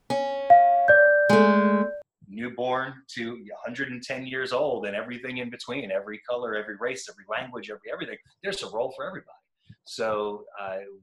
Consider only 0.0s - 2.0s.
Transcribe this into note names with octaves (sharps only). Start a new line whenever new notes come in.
C#4
F5
D5 G6
G#3 A3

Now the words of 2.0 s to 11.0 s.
newborn to 110 years old and everything in between, every color, every race, every language, every everything. There's a role for everybody. So uh,